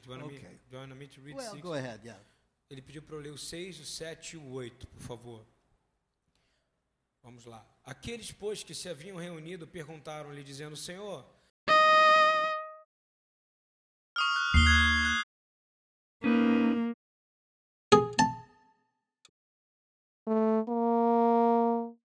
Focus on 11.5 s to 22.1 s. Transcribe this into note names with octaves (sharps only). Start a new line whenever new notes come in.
D#5
C#6 D#6 F6
F#6
D#2 D#4 C7 G7
F#6 G#6
F#6
A#3 C#4 D#4 B4
G#4
A5
A3
A#3